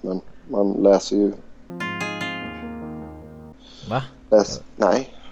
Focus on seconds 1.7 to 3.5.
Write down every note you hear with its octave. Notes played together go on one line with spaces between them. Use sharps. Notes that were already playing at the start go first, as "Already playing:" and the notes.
Already playing: F3 C4
G#2 F4
D#4 G#4
C4 F4
D#2
A#3
D#3
D#2
D#2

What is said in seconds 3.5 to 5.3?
Va? Läs, nej.